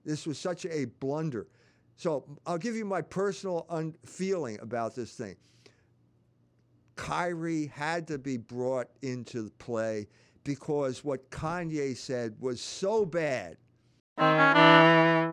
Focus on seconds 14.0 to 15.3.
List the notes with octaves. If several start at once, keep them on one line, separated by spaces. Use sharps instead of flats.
D#3 C4
C#4
E3 D4